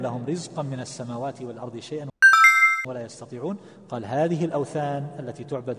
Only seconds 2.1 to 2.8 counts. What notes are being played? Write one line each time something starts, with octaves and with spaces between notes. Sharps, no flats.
G6
E6
C7